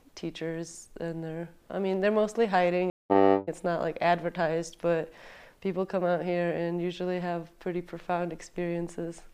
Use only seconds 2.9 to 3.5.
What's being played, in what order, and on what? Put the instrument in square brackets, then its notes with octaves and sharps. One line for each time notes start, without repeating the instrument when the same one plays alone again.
[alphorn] G2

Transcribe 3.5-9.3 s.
It's not like advertised, but people come out here and usually have pretty profound experiences.